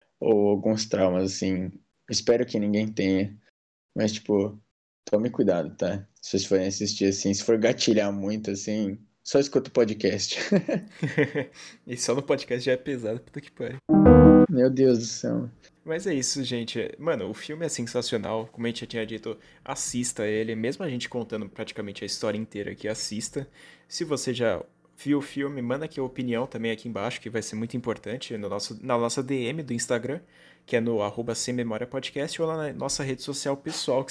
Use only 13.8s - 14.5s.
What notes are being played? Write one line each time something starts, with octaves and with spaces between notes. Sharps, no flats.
D#3 G3
D#2 B3
D#3 G3